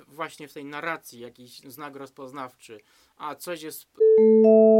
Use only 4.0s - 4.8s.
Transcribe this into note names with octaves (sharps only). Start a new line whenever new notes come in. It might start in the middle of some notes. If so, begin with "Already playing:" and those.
Already playing: A4
A3
E5